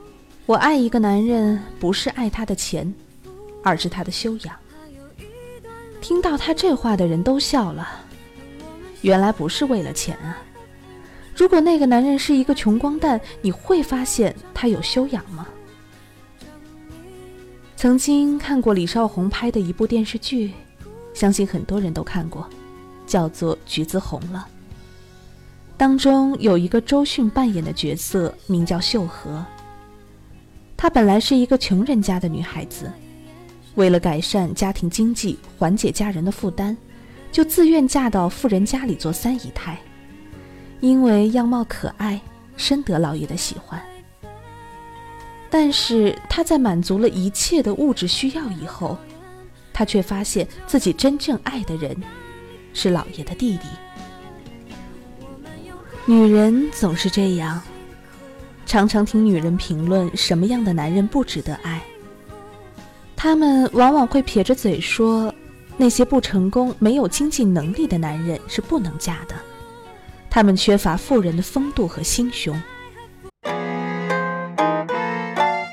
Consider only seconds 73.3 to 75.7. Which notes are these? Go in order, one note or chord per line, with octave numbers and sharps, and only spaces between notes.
C#3 F3 A#3 B3 G#4 D5
C#3 C5
D#3 E3 G#3 D#4
F3 A#3 A4 B4
F#4 D5 F5 A5